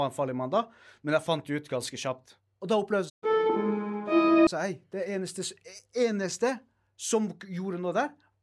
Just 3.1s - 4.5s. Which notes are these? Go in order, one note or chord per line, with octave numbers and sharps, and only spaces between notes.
A4
G#3
E4 D#5